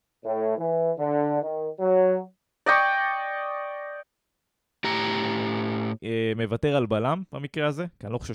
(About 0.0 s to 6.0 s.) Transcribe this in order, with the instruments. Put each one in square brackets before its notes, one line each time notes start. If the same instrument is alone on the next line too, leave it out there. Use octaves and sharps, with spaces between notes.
[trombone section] A2
E3
D3
D#3
F#3
[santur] D5 D#5 G5 C#6
[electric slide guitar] A2 G4 A#5